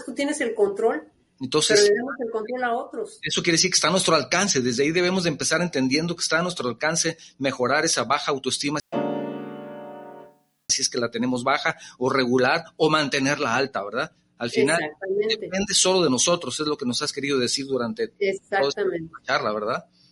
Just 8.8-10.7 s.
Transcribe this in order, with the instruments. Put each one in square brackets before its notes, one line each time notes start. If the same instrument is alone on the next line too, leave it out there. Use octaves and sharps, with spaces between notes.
[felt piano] D3 F#3 G#3 A#3 C#4 D4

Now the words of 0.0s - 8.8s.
Tú tienes el control entonces, el control a otros. Eso quiere decir que está a nuestro alcance. Desde ahí debemos de empezar entendiendo que está a nuestro alcance mejorar esa baja autoestima